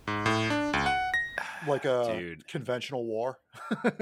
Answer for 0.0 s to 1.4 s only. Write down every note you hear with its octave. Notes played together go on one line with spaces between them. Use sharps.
G#2
A2
D4
C#2
F#5
A#6